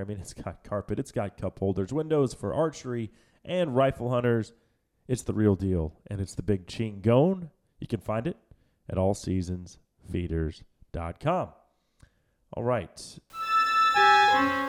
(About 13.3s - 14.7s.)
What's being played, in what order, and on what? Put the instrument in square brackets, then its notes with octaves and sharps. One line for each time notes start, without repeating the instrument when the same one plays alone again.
[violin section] E6 A6
[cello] G4 [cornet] G#5
[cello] C#4 C5